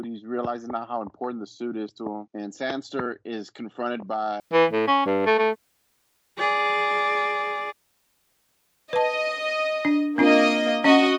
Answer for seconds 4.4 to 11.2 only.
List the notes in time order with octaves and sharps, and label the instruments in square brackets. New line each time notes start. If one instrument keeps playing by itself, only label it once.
[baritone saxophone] E3
A2
C#4
G2
A3
A3
[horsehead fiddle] G#4 D5
[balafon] B4 A5 [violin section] D#5
[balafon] D4
[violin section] A#3 D#5 [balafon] C4 D4 F4
[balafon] C#4 [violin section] F#4 D#5